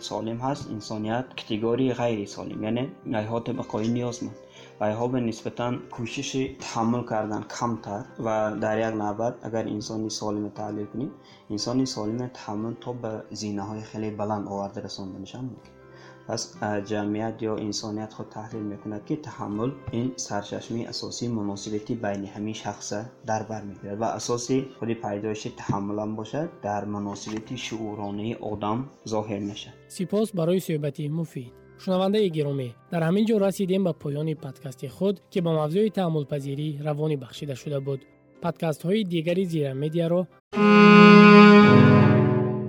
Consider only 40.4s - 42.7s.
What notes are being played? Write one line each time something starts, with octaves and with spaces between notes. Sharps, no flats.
F3 G#3
G#2 B2 D3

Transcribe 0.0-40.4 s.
солим ҳаст инсоният категории ғайрисолим яъне айҳо табақои ниёзманд айҳо ба нисбатан кӯшиши таҳаммул кардан камтар ва дар як навбат агар инсони солима таҳлил кунем инсони солима таҳаммул то ба зинаҳои хеле баланд оварда расонданашам мумкин пас ҷамъият ё инсоният худ таҳлил мекунад ки таҳаммул ин сарчашмаи асосии муносибати байни ҳамин шахса дар бар мегирад. Ва асоси худи пайдоиши таҳаммулам бошад дар муносибати шууронии одам зоҳир мешавад. Сипос барои суҳбати муфид. Шунавандаи гиромӣ. Дар ҳамин ҷо расидем ба поёни подкасти худ ки ба мавзӯи таҳаммулпазирӣ равонӣ бахшида шуда буд. Подкастҳои дигари зира медиаро